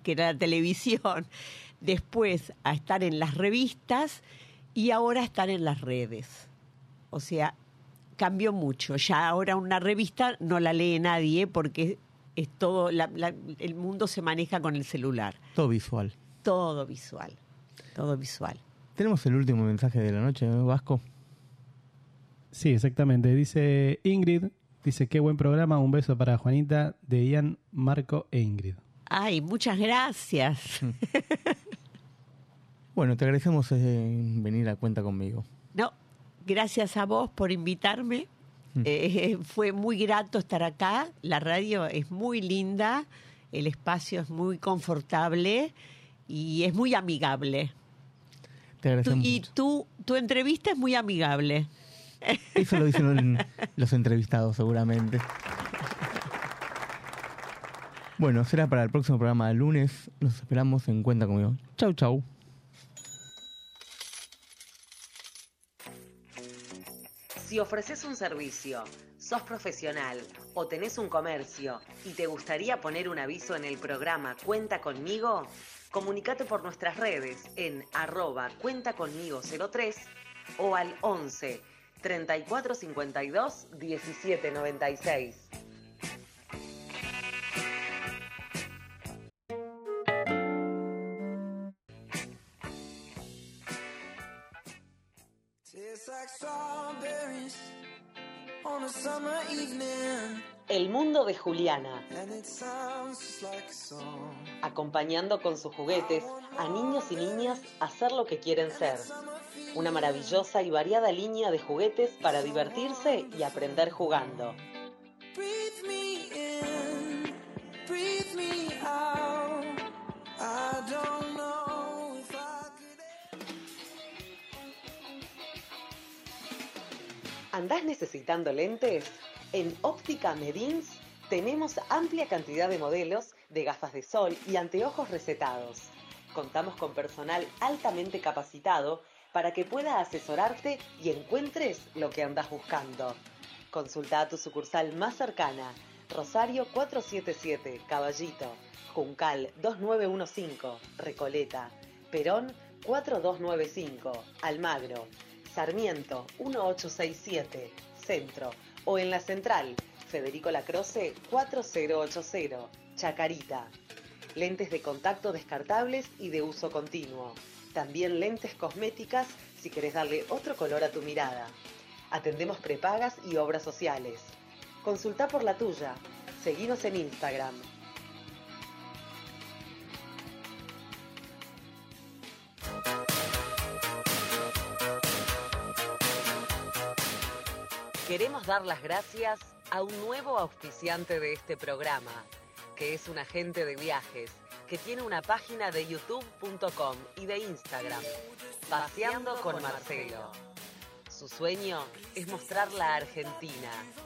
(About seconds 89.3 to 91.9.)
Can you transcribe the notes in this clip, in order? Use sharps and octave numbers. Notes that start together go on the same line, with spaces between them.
A#3
G#4
A#2 G#4 D5 E5 G#5
F#3 C4 D4 F4 A4 F5
G3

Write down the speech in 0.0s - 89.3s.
que era la televisión, después a estar en las revistas y ahora estar en las redes. O sea, cambió mucho. Ya ahora una revista no la lee nadie porque es todo, la- la- el mundo se maneja con el celular. Todo visual. Todo visual. Todo visual. Tenemos el último mensaje de la noche, ¿no, Vasco? Sí, exactamente. Dice Ingrid, dice qué buen programa, un beso para Juanita, de Ian, Marco e Ingrid. Ay, muchas gracias. Bueno, te agradecemos eh, venir a cuenta conmigo. No, gracias a vos por invitarme. Eh, fue muy grato estar acá. La radio es muy linda, el espacio es muy confortable y es muy amigable. Te Tú- y tú, tu entrevista es muy amigable. Eso lo dicen los entrevistados seguramente. Bueno, será para el próximo programa del lunes. Los esperamos en Cuenta conmigo. Chau, chau. Si ofreces un servicio, sos profesional o tenés un comercio y te gustaría poner un aviso en el programa Cuenta conmigo, comunicate por nuestras redes en arroba cuenta conmigo 03 o al 11 3452 1796.